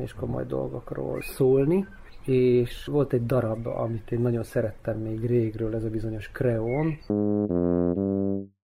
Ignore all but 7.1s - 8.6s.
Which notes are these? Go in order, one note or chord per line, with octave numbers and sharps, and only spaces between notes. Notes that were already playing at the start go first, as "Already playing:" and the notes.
Already playing: G#2
F2
G2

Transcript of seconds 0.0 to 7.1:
és komoly dolgokról szólni, és volt egy darab, amit én nagyon szerettem még régről, ez a bizonyos Kreón,